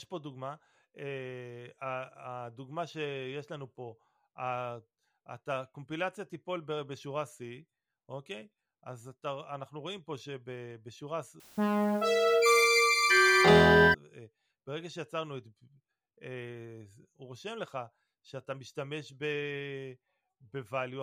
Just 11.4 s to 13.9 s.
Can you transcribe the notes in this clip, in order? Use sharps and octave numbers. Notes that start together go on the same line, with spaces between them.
G#3
A#4 E5
D6 C7 D7
F#4 B5 G6 A6
E2 G#3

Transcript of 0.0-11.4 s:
פה דוגמה. Uh, הדוגמה שיש לנו פה, אתה קומפילציה תיפול בשורה C, אוקיי? אז אתה, אנחנו רואים פה שבשורה,